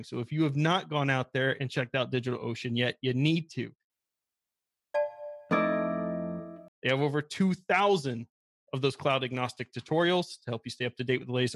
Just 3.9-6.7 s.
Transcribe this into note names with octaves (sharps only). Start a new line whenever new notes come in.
D5 F5 A5
F2 A3 D#4 E4 B4 D5 D#5